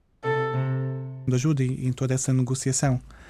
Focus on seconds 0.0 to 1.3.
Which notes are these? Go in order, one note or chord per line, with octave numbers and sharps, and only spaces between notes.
C3 A4
C3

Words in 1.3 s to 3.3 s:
de ajuda e, em toda essa negociação.